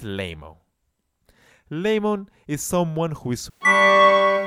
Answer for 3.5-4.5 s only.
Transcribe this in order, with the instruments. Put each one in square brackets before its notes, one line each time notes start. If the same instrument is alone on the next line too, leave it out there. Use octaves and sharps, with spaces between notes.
[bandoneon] G3 [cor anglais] D4 [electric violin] C#6 [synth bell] B6